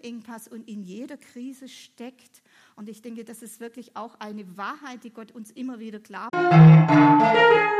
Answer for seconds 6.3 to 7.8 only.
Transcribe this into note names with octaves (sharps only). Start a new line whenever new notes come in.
F4
D#3
C#3
A3
A#4
G#4